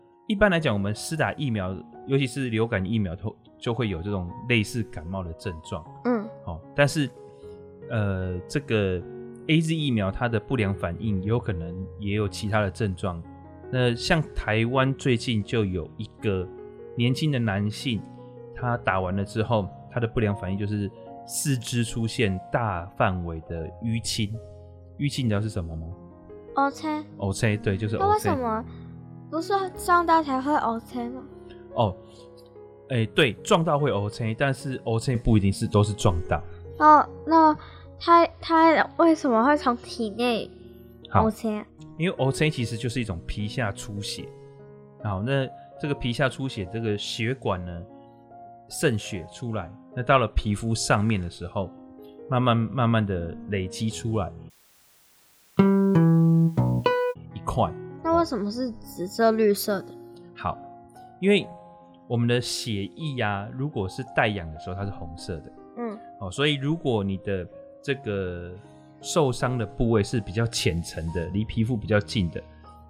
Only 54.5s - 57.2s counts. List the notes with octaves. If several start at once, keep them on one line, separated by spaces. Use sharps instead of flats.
G3
E3
B1
B4